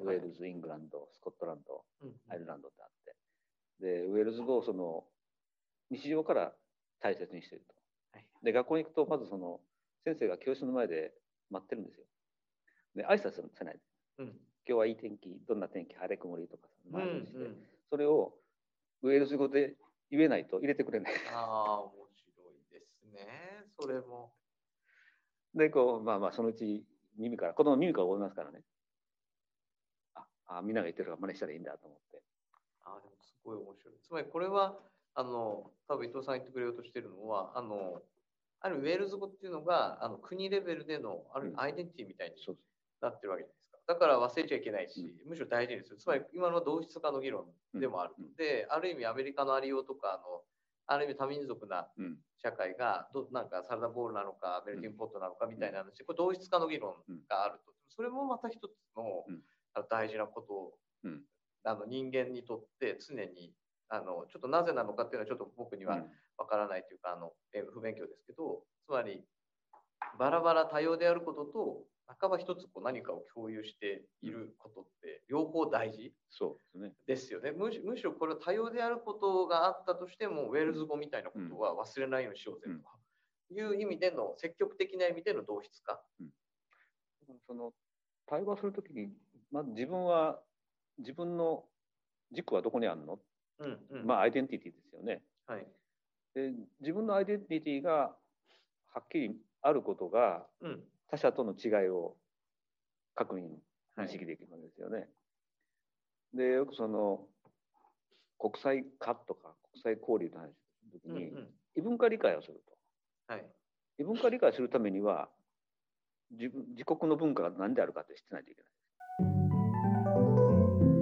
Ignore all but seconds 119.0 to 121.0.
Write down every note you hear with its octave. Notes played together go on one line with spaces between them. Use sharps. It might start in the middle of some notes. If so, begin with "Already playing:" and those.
Already playing: F#5
G2 D3 F#3
A2 F#3 A3 B5
A5
A2 G3 G5
F#5
D5
B2 G3 B4
A4
B4
F#2 F#3 A3 C5
C3 E3